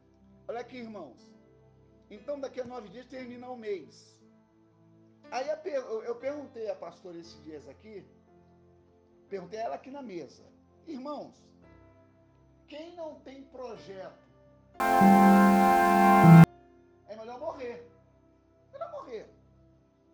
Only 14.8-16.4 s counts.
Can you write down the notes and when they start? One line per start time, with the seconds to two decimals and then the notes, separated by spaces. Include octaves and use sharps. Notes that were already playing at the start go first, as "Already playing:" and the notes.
Already playing: A3 C4 F4 C5 G5
15.01 G3
16.24 E3